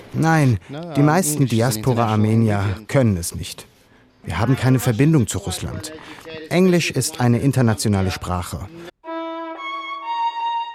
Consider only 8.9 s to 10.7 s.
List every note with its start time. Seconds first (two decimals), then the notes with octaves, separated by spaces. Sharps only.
9.06 E4
9.58 C#6
10.04 A#5
10.43 A#5